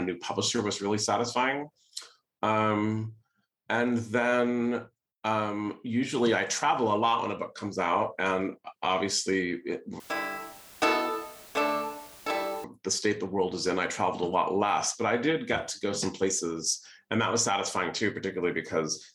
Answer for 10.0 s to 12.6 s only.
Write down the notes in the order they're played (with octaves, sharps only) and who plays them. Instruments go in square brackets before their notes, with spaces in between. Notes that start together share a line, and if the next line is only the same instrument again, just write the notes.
[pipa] D3 G3 E4
B2 B3 E4 A4
D3 A3 D4 A4
G3 E4 A4